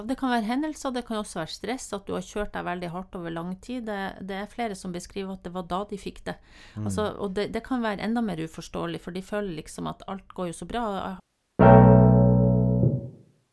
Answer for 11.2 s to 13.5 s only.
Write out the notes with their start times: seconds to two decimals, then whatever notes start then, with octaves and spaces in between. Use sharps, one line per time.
11.59 B1 A3 A#4 C#5 E5 G5